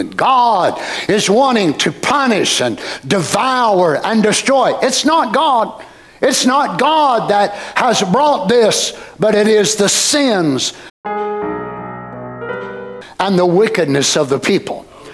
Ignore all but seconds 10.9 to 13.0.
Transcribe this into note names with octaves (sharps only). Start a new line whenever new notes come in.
G#3 G#4
B1
B1
B2
A#4
G3 B4